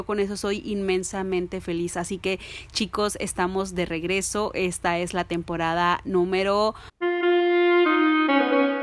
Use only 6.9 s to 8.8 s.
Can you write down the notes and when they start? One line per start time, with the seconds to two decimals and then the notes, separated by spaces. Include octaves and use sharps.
7.01 F4
7.22 F4
7.86 D#4
8.28 C#4
8.40 B3
8.52 C#4